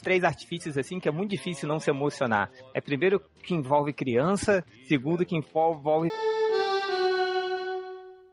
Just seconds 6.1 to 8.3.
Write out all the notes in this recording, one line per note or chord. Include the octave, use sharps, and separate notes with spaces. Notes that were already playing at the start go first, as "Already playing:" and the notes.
Already playing: A4
G4
F#4